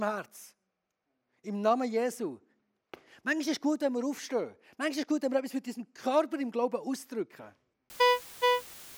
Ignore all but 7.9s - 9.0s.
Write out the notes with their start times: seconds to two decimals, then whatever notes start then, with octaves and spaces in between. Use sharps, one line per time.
8.00 B4
8.43 B4